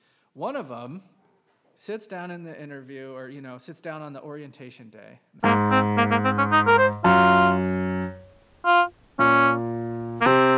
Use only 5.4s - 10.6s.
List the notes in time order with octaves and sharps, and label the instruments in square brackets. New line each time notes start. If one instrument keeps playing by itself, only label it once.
[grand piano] G#2 [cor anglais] A#3
[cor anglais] C4
A#3
A#3
C4
C#4
D#4
A#4
C5
[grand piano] F#2 [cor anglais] F4
[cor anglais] F4
[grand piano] A#2 [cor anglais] C#4
[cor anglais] A#3
[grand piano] C3 [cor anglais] C4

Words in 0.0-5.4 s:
One of them sits down in the interview, or you know, sits down on the orientation day, and